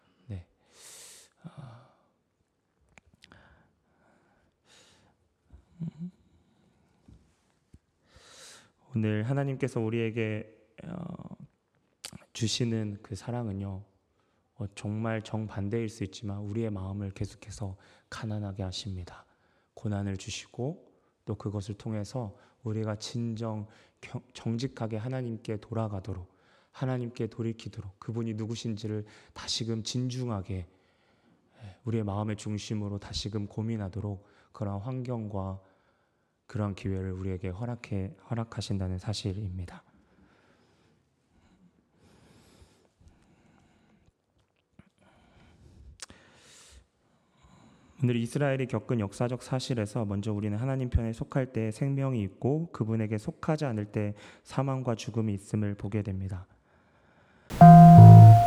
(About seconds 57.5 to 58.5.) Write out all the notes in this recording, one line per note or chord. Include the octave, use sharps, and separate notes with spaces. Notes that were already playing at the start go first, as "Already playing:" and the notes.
E3 F5
A2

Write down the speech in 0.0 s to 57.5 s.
네. 아... 오늘 하나님께서 우리에게 어, 주시는 그 사랑은요. 어, 정말 정반대일 수 있지만 우리의 마음을 계속해서 가난하게 하십니다. 고난을 주시고 또 그것을 통해서 우리가 진정 정직하게 하나님께 돌아가도록 하나님께 돌이키도록 그분이 누구신지를 다시금 진중하게 예, 우리의 마음의 중심으로 다시금 고민하도록 그런 환경과 그런 기회를 우리에게 허락해 허락하신다는 사실입니다. 오늘 이스라엘이 겪은 역사적 사실에서 먼저 우리는 하나님 편에 속할 때 생명이 있고 그분에게 속하지 않을 때 사망과 죽음이 있음을 보게 됩니다.